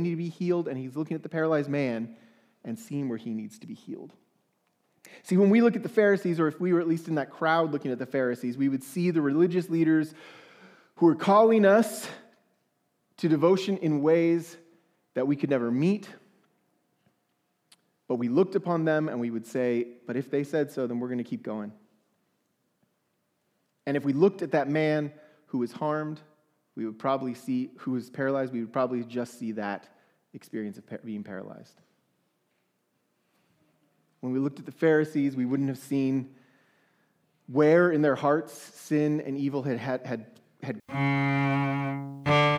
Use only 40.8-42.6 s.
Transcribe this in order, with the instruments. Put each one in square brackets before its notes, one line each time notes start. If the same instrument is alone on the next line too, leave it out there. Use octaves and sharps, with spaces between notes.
[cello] C#3
D3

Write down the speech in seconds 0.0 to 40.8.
need to be healed and he's looking at the paralyzed man and seeing where he needs to be healed see when we look at the pharisees or if we were at least in that crowd looking at the pharisees we would see the religious leaders who are calling us to devotion in ways that we could never meet but we looked upon them and we would say, But if they said so, then we're going to keep going. And if we looked at that man who was harmed, we would probably see, who was paralyzed, we would probably just see that experience of being paralyzed. When we looked at the Pharisees, we wouldn't have seen where in their hearts sin and evil had, had, had, had